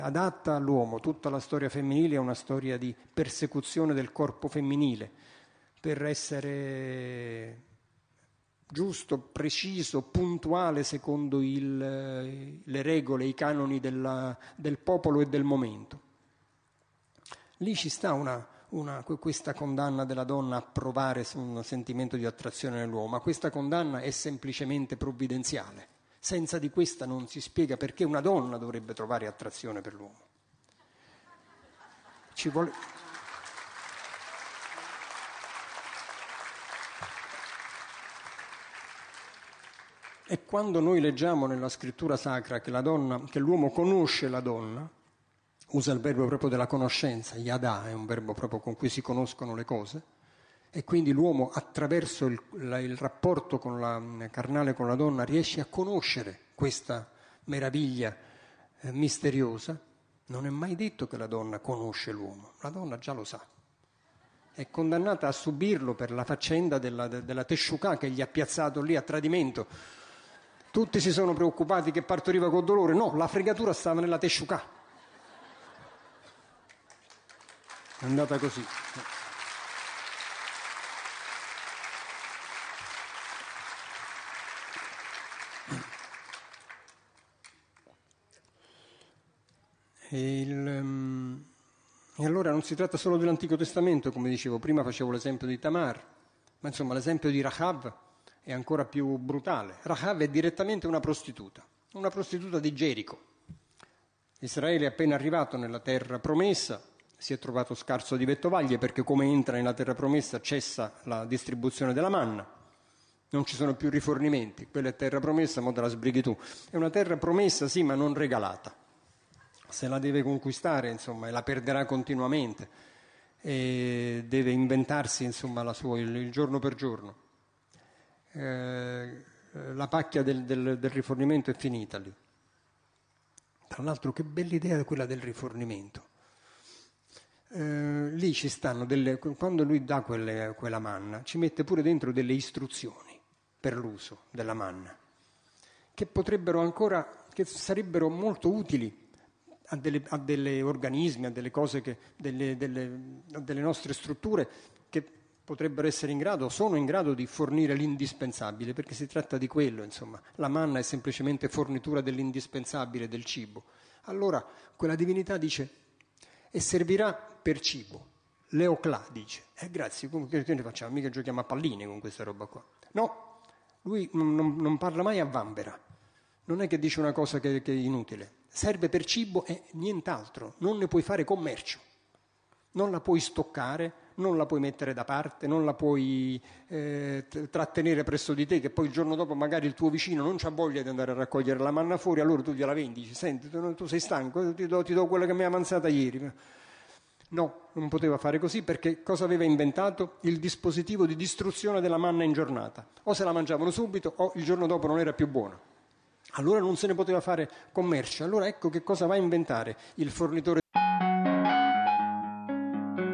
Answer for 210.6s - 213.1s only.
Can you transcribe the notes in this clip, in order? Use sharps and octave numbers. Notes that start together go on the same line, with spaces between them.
F#3 G#5
F#3 F#5
C#4 D#5
G#5
G#2 F#5
G#2
G#5
G#2
G#2
C#4
G#2
F#3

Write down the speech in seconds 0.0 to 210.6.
adatta all'uomo. Tutta la storia femminile è una storia di persecuzione del corpo femminile per essere giusto, preciso, puntuale secondo il, eh, le regole, i canoni della, del popolo e del momento. Lì ci sta una, una, questa condanna della donna a provare un sentimento di attrazione nell'uomo, ma questa condanna è semplicemente provvidenziale. Senza di questa non si spiega perché una donna dovrebbe trovare attrazione per l'uomo. Ci vuole... E quando noi leggiamo nella scrittura sacra che, donna, che l'uomo conosce la donna, usa il verbo proprio della conoscenza, yada è un verbo proprio con cui si conoscono le cose, e quindi l'uomo attraverso il, la, il rapporto con la, carnale con la donna riesce a conoscere questa meraviglia eh, misteriosa, non è mai detto che la donna conosce l'uomo, la donna già lo sa. È condannata a subirlo per la faccenda della, della tesciucà che gli ha piazzato lì a tradimento tutti si sono preoccupati che partoriva col dolore. No, la fregatura stava nella tesciucà. È andata così. E, il, um, e, allora non si tratta solo dell'Antico Testamento, come dicevo, prima facevo l'esempio di Tamar, ma insomma l'esempio di Rahab è ancora più brutale. Rahab è direttamente una prostituta, una prostituta di Gerico. Israele è appena arrivato nella terra promessa, si è trovato scarso di vettovaglie perché come entra nella terra promessa cessa la distribuzione della manna, non ci sono più rifornimenti, quella è terra promessa, ma te la sbrighi tu. È una terra promessa sì, ma non regalata. Se la deve conquistare, insomma, e la perderà continuamente, e deve inventarsi, insomma, sua, il, il giorno per giorno. Eh, la pacchia del, del, del, rifornimento è finita lì. Tra l'altro che bella idea quella del rifornimento. Eh, lì ci stanno delle, quando lui dà quelle, quella manna, ci mette pure dentro delle istruzioni per l'uso della manna, che potrebbero ancora, che sarebbero molto utili a, delle, a delle organismi, a delle cose, che, delle, delle, a delle nostre strutture che potrebbero essere in grado, sono in grado di fornire l'indispensabile, perché si tratta di quello, insomma. La manna è semplicemente fornitura dell'indispensabile del cibo. Allora quella divinità dice, e servirà per cibo. Leoclà dice, eh grazie, che ne facciamo? Mica giochiamo a palline con questa roba qua. No, lui non, non parla mai a vanvera, non è che dice una cosa che, che è inutile. Serve per cibo e nient'altro, non ne puoi fare commercio, non la puoi stoccare, non la puoi mettere da parte, non la puoi eh, trattenere presso di te, che poi il giorno dopo magari il tuo vicino non ha voglia di andare a raccogliere la manna fuori, allora tu gliela vendi, dici, senti, tu, tu sei stanco, ti do, ti do quella che mi ha avanzata ieri. No, non poteva fare così perché cosa aveva inventato? Il dispositivo di distruzione della manna in giornata. O se la mangiavano subito o il giorno dopo non era più buona. Allora non se ne poteva fare commercio. Allora ecco che cosa va a inventare il fornitore